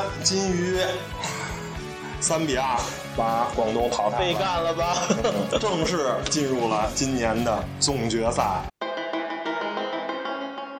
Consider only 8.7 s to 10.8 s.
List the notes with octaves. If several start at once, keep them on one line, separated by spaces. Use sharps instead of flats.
E3 C5
E3
E3
E3
E3 A#4
G#3
C4
E3
C#4 C5
C#4
C#4
C#4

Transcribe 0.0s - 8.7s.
金鱼三比二把广东淘汰被，干了吧？嗯 正式进入了今年的总决赛。